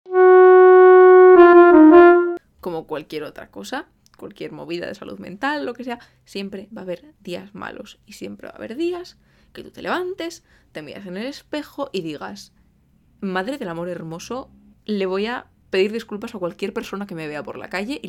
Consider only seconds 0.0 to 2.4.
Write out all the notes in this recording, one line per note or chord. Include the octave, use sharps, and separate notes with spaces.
F#4
F4
F4
D#4
F4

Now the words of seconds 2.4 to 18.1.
como cualquier otra cosa cualquier movida de salud mental, lo que sea, siempre va a haber días malos y siempre va a haber días que tú te levantes, te miras en el espejo y digas, madre del amor hermoso, le voy a pedir disculpas a cualquier persona que me vea por la calle y